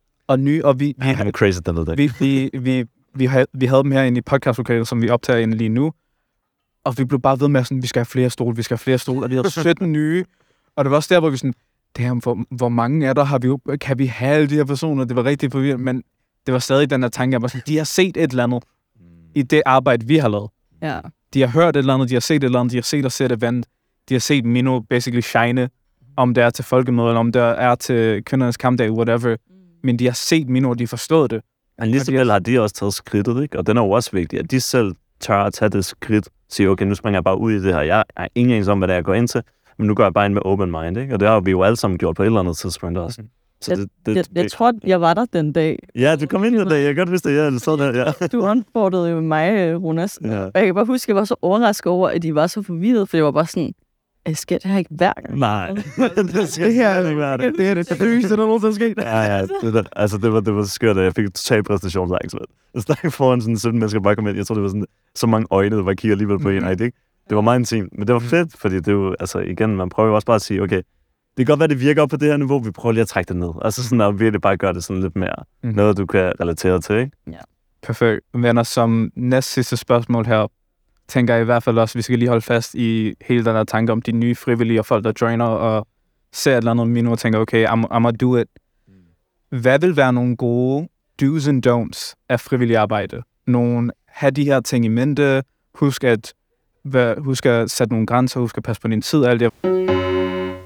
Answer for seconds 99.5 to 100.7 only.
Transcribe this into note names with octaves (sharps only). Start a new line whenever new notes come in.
F#3
F#2